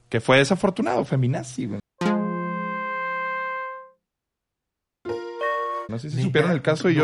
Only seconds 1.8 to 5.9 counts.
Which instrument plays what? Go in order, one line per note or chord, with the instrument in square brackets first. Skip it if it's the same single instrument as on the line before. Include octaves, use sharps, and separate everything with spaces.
[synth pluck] F3 G#3 [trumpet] C5
[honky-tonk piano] F4 A#4
[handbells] D5 A#6 [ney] C#6